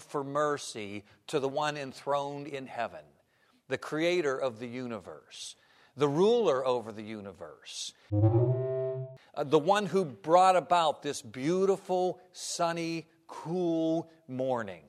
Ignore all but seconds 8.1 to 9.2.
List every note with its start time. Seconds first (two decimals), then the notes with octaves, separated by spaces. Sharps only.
8.12 G#2
8.21 A2
8.29 A#2
8.39 B2
8.47 C3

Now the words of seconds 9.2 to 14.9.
uh, the one who brought about this beautiful, sunny, cool morning,